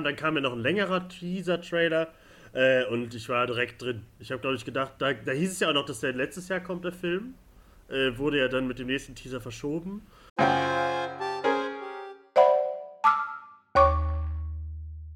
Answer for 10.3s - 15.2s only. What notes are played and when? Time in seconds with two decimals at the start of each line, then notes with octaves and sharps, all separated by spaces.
10.39 F#2 C#3 F4 C5 G5 G#5
11.20 G4 A5
11.44 C#4 G#4 A#4 C5 G#5
11.81 G4
12.36 C5 D5 E5 F#5 B5
13.04 A5 D6 E6 F6
13.75 D#2 C#5 C#6 D6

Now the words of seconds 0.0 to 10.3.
Dann kam ja noch ein längerer Teaser-Trailer. Äh, und ich war direkt drin. Ich habe, glaube ich, gedacht, da, da hieß es ja auch noch, dass der letztes Jahr kommt, der Film. Äh, wurde ja dann mit dem nächsten Teaser verschoben.